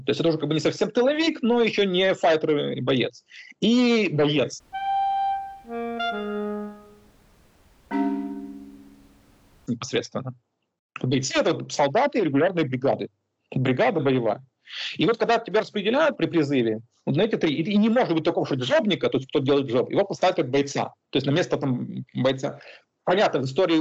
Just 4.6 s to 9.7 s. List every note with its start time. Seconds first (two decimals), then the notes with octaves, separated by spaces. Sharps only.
4.74 G5
5.67 A#3
5.99 F5
6.12 G#3
7.91 G#3 C#4 D4 G4 F5 A#5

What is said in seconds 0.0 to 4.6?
То есть это уже как бы не совсем тыловик, но еще не файтер и боец. И боец